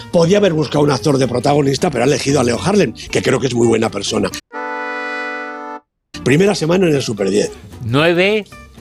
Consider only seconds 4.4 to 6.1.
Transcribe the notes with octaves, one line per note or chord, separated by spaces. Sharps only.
B3 D4 A4 B4